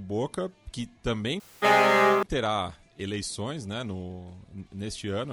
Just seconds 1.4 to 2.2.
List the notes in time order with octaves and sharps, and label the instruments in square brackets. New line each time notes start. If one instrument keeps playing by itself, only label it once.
[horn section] C3 G3 G#3